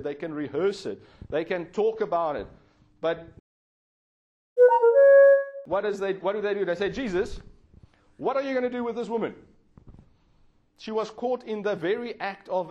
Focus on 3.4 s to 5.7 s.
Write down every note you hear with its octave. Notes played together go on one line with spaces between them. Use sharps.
B4
A#5
A#4
C#5